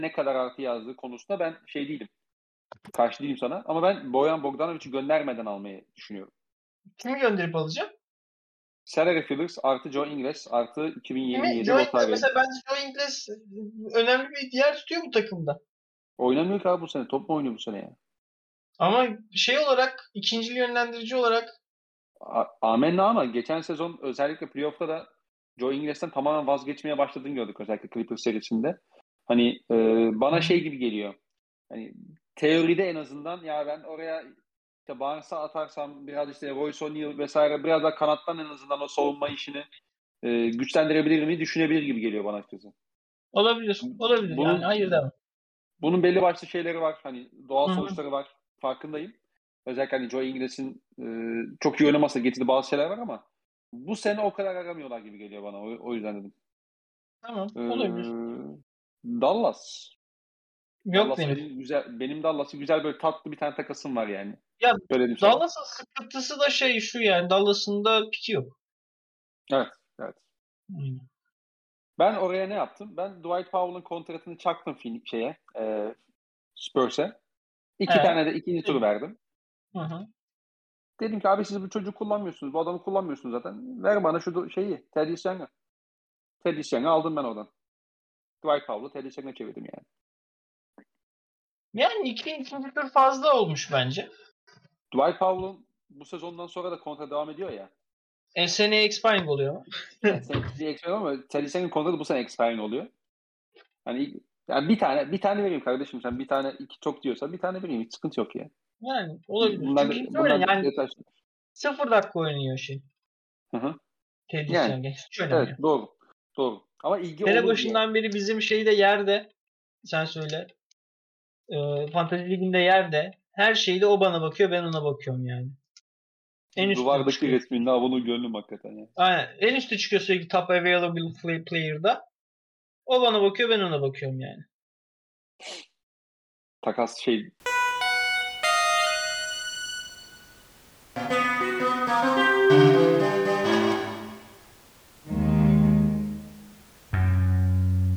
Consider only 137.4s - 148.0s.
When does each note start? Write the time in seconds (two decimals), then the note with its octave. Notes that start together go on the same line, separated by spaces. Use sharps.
137.46 B4
137.81 F#5
138.43 D#5 F5 C7
138.87 F#6
140.96 A#2
141.10 B3
141.41 F#4
141.60 B3
141.87 A#3
142.02 C4
142.17 G4
142.50 C#3
142.73 E3
143.00 G3
143.25 G3
143.44 G#2
145.07 D#2 D#3 G#3
146.93 F#2